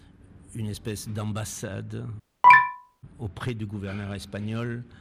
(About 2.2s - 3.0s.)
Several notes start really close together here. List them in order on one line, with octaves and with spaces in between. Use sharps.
B5 C6 D7 A6